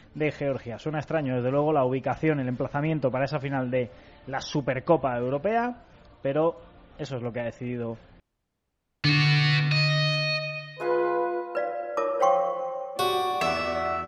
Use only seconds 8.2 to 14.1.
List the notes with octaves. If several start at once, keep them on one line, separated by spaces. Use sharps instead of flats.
D3 B3 F#4
D#5
G#3 F4 B4 G#5
B4 D5 F5
F4 A#4 C#5 A5 D6
C5 C#5 F5 G5 C6 C#6
F#4 G4 D5
E2 E5 F#5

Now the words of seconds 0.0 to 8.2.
de Georgia. Suena extraño, desde luego, la ubicación, el emplazamiento para esa final de la Supercopa Europea, pero eso es lo que ha decidido